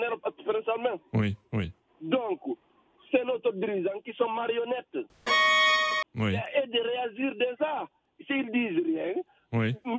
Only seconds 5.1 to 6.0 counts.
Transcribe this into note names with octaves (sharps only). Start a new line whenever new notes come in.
D#5 C#6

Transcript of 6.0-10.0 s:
Oui. Et de réagir arts. S'ils disent rien, oui.